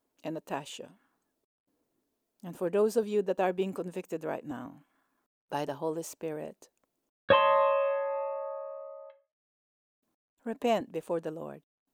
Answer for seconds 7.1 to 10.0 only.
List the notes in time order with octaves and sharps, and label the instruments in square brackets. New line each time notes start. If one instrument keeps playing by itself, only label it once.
[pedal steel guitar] C#5 D#5 A5 C6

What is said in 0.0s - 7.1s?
and Natasha. And for those of you that are being convicted right now by the Holy Spirit,